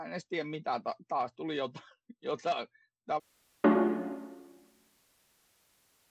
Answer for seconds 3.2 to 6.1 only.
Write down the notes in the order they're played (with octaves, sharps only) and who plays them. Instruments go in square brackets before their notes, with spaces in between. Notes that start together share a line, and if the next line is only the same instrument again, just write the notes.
[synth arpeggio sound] F#3 A3 C#4 D4 F4 F#4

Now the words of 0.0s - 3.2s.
en edes tiedä mitä, ta- taas tuli jotain. jotain. Tämä